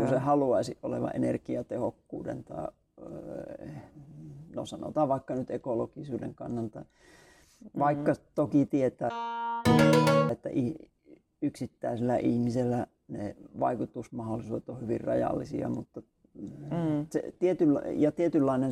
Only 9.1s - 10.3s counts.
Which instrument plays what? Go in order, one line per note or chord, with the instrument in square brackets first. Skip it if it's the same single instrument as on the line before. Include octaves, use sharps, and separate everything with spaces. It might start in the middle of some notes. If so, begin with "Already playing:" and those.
Already playing: [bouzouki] A#3
[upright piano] D#3 A#3 D#4 [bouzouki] B3
[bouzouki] C#4
B3
C#4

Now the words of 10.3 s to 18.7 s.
että yksittäisellä ihmisellä ne vaikutusmahdollisuudet on hyvin rajallisia, mutta mm. se tietyllä, ja tietynlainen